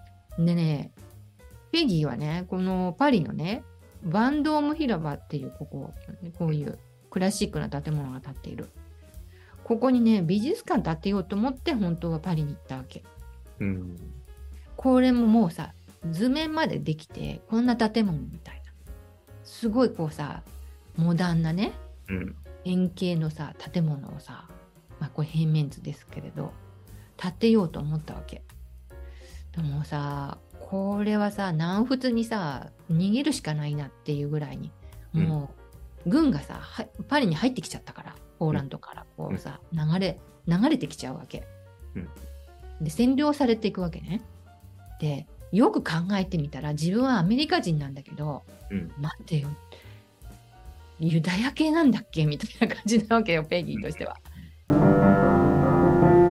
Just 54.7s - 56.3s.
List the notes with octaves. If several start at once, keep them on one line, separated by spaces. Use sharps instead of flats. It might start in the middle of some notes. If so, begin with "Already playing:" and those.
Already playing: G2 D3 E3
G2
G2
F2
D3
F2
F3
F3